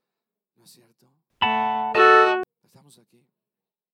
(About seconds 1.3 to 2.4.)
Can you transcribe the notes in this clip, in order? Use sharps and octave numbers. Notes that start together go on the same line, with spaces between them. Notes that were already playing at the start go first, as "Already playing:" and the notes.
A3 F#5 A5 B5
F#4 A4 D#5 A5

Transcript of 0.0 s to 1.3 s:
¿No es cierto?